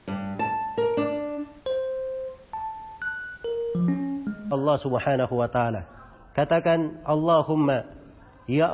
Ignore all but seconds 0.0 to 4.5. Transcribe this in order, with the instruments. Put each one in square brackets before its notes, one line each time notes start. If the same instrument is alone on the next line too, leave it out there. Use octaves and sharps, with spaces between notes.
[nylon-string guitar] G2
A5
A#4
D4
[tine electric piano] C5
A5
F#6
A#4
F3
C#4
G#3